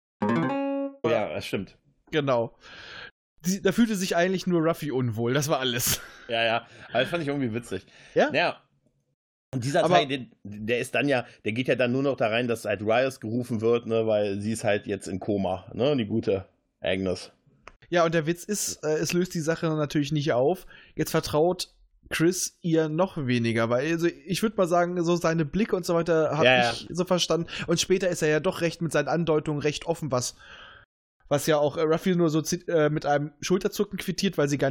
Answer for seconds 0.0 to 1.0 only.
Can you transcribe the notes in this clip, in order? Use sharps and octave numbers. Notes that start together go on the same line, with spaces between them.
G#2
A#2
E3
C3
C#4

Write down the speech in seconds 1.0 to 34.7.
So, ja, das stimmt. Genau. Die, da fühlte sich eigentlich nur Ruffy unwohl. Das war alles. Ja, ja, aber das fand ich irgendwie witzig. Ja? Ja. Und dieser Aber- Teil, der, der ist dann ja, der geht ja dann nur noch da rein, dass halt Riot gerufen wird, ne, weil sie ist halt jetzt in Koma, ne, die gute Agnes. Ja, und der Witz ist, äh, es löst die Sache natürlich nicht auf. Jetzt vertraut Chris ihr noch weniger, weil also ich würde mal sagen, so seine Blicke und so weiter habe Ja, ja. ich so verstanden. Und später ist er ja doch recht mit seinen Andeutungen recht offen, was was ja auch äh, Ruffy nur so äh, mit einem Schulterzucken quittiert, weil sie gar